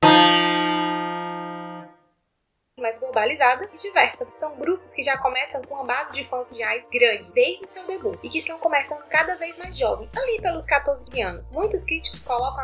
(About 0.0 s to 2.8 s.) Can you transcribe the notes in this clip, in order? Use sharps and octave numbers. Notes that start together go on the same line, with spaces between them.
F3 D#4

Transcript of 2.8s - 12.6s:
mais globalizada e diversa. São grupos que já começam com uma base de fãs mundiais grande desde o seu debut e que estão começando cada vez mais jovem, ali pelos 14 anos. Muitos críticos colocam